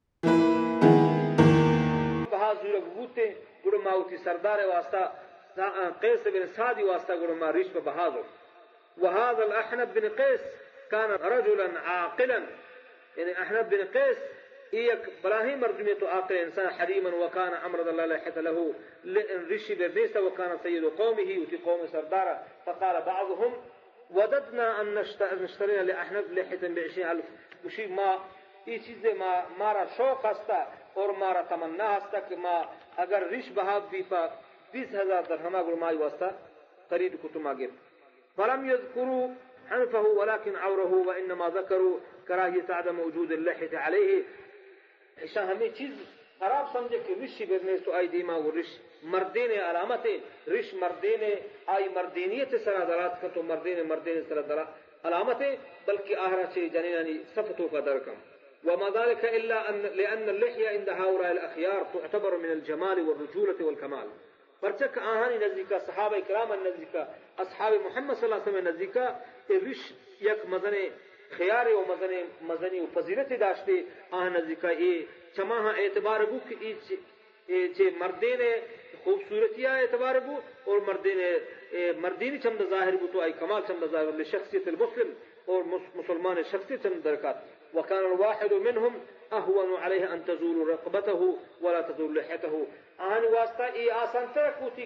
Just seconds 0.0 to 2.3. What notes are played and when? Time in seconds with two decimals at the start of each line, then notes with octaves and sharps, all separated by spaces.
0.23 E3 A#3 E4 B4
0.81 D#3 G#3 B3 E4 G#4
1.38 E2 D#3 A#3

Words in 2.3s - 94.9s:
بها زوره بوته ګړو ماوتی سردار واسطه قيس بن سعد واسطه ګړو ما په بها وهذا الأحنب بن قيس كان رجلا عاقلا. يعني أحنب بن قيس ایک براہی مرجمے تو آقل انسان حریمن وکان امرد اللہ لحت له لئن رشی بردیس وکان سید قومه وتی قوم سردارا فقال بعضهم وددنا أن نشترينا لأحنف لحتا بعشرين ألف. مشی ما این چیز ما مارا شوق هستا أور مارا تمنا هستا که ما اگر رش بهاب بیفا بیس هزار درهم اگر مای وستا قرید کتو ما فلم یذکرو حنفه ولكن عوره وإنما ذكروا كراهية عدم وجود اللحية عليه. ایشان همه چیز خراب سمجھے کہ رشی بزنے تو آئی دیما و رش مردین علامت رش مردین آئی مردینیت سر دلات کا تو مردین مردین سر دلات۔ علامت بلکہ آہرہ چی جنینانی صفتو کا درکم وما ذلك إلا أن لأن اللحية عند هؤلاء الأخيار تعتبر من الجمال والرجولة والكمال فرتك آهاني نزيكا صحابه كرام نزدیکا اصحاب محمد صلى الله عليه وسلم نزيكا رش يك مزنه خیار و مزن مزنی و فضیلت داشته آه نزدیکا ای چماها اعتبار بو کہ ای چه مردین خوبصورتیا اعتبار بو اور مردین مردین چمد ظاهر بو تو ای کمال چمد ظاهر لشخصیت المسلم اور مسلمان شخصیت چمد درکات. وكان الواحد منهم أهون عليه أن تزول رقبته ولا تزول لحيته آهن واسطة إي آسان تركوتي